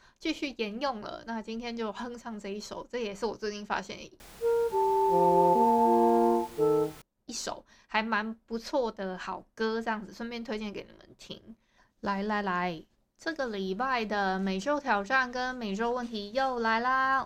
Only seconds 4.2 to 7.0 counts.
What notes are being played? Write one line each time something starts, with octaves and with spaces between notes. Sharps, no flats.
A#4
G4 A5
F3
A#3
F4
D#3 A4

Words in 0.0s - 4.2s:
继续沿用了。那今天就哼唱这一首，这也是我最近发现